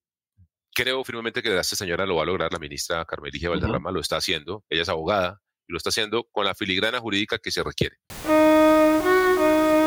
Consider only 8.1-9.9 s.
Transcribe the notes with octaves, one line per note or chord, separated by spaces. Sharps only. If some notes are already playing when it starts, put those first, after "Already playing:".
D#4
F#4
D#4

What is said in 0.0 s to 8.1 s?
Creo firmemente que esta señora lo va a lograr, la ministra Carmeligia Valderrama lo está haciendo, ella es abogada y lo está haciendo con la filigrana jurídica que se requiere.